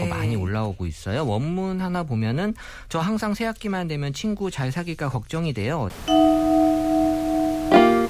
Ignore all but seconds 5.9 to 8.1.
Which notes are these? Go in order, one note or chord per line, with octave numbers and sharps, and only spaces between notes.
D#4 E5 F#5
A#3 F4 G4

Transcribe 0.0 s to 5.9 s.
더 많이 올라오고 있어요. 원문 하나 보면은 저 항상 새 학기만 되면 친구 잘 사귈까 걱정이 돼요.